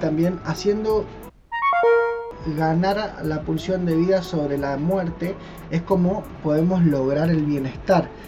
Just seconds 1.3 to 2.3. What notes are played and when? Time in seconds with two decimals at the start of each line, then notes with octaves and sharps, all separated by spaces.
1.52 A#5
1.62 C#6
1.73 F5
1.83 A#4